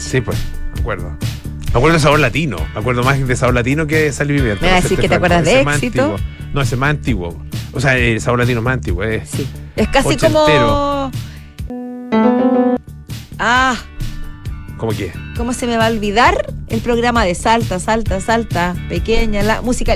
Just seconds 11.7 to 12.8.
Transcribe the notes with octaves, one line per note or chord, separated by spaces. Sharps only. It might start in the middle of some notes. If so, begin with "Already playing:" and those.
Already playing: B3
A3
B3
C4
B3